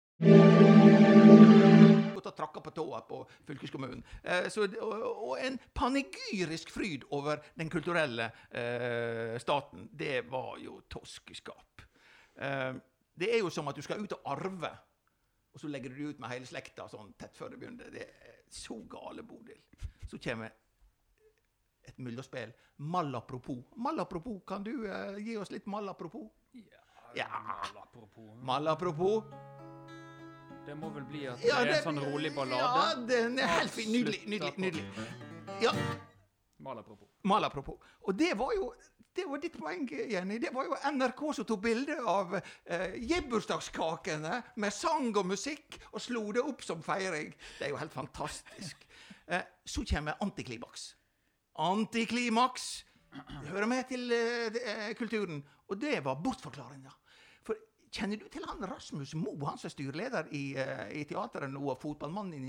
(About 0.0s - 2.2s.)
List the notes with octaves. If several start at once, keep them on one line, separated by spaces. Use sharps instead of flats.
E3 G#3 A3 G4 D5